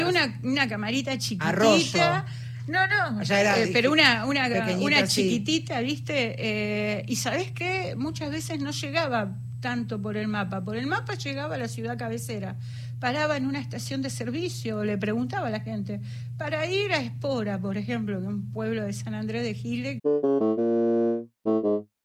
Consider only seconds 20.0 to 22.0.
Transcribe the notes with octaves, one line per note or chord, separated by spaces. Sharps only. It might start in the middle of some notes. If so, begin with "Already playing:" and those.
D3
C#3
A2
A#2
A2
G#2